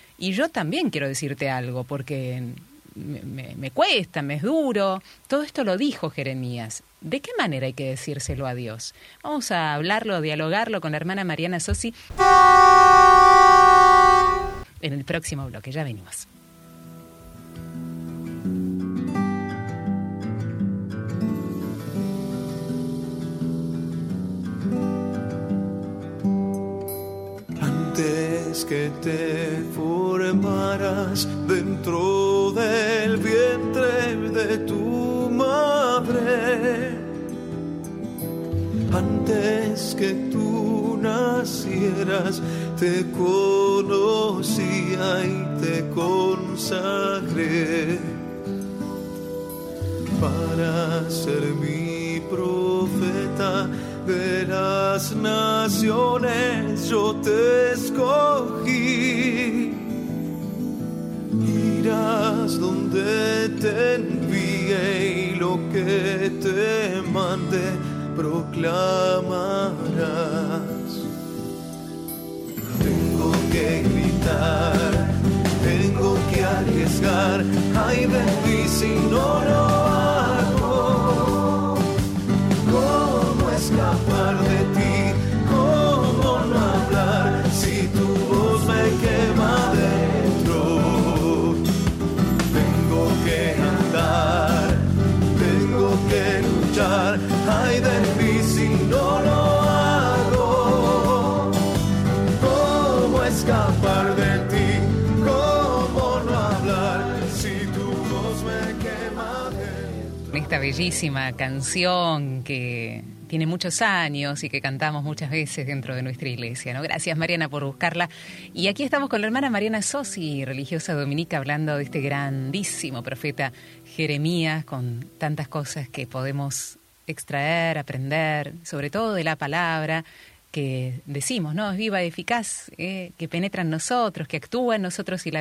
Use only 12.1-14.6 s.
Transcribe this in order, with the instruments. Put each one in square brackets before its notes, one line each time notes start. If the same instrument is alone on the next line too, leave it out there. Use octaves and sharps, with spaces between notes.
[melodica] F#4 G4